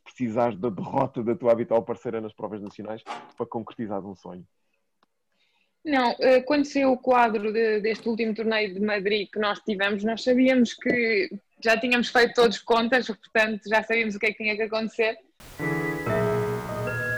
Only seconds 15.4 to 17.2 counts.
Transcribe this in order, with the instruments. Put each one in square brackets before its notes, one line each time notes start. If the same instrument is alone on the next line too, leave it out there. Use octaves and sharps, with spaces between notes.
[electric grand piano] D3 E3 G#4 [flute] B6
[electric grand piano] B1 [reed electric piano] A#2 [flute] G#4 [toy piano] A#4 E5
[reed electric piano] D#2 A#2 D#5
[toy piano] B4 [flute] G#6